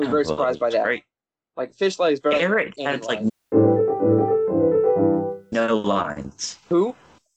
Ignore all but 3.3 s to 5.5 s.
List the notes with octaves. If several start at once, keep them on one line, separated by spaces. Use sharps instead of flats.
A2 G3 D4 A4 C5
G4 B4
A4
G4
A2 G3 D4 B4
A4
G4
A4
G2 E3 G3 C5
B4
A4
G4 B4
G2 E3 G3